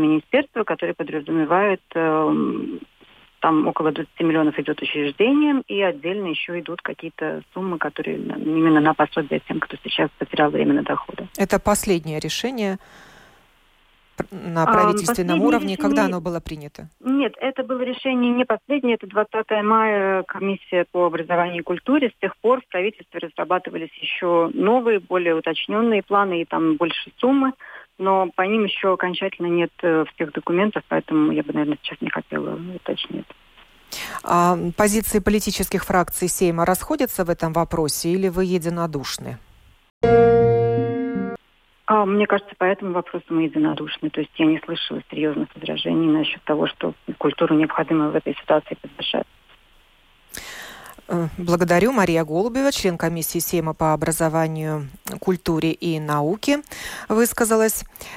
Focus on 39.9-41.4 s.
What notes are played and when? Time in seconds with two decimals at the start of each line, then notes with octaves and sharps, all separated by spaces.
40.03 B1 A#3
40.41 A#2
40.77 C4
41.15 G3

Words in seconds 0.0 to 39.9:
министерства, который подразумевает там около 20 миллионов идет учреждениям, и отдельно еще идут какие-то суммы, которые именно на пособие тем, кто сейчас потерял время на доходы. Это последнее решение на правительственном а, уровне? Когда оно было принято? Нет, это было решение не последнее, это 20 мая комиссия по образованию и культуре. С тех пор в правительстве разрабатывались еще новые, более уточненные планы и там больше суммы, но по ним еще окончательно нет э, всех документов, поэтому я бы, наверное, сейчас не хотела уточнить. А позиции политических фракций Сейма расходятся в этом вопросе или вы единодушны?